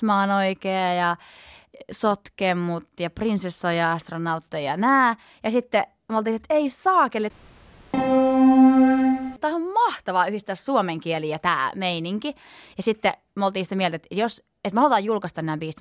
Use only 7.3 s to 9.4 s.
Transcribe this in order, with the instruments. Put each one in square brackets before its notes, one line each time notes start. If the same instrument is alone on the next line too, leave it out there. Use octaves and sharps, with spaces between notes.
[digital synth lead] C4